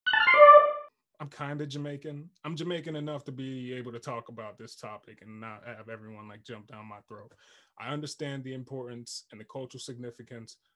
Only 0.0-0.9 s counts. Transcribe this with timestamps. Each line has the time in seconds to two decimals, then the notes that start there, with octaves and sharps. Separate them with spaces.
0.06 F#6
0.13 A5
0.20 F6
0.27 C6
0.34 D5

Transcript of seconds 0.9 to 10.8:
i'm kind of jamaican. I'm jamaican enough to be able to talk about this topic and not have everyone like jump down my throat. I understand the importance and the cultural significance